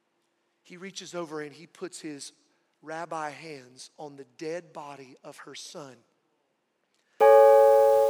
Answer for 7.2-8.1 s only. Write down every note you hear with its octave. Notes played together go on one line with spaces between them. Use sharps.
A4 C#5 G#5